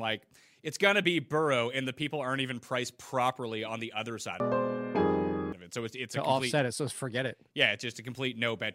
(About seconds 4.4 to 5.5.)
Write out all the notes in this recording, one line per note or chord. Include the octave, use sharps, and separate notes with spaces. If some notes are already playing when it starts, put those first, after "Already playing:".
Already playing: B2 G#3 D5 D6
C5 C6
F2 D#3 G3 G#4 G#5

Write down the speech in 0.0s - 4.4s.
Like, it's gonna be Burrow, and the people aren't even priced properly on the other side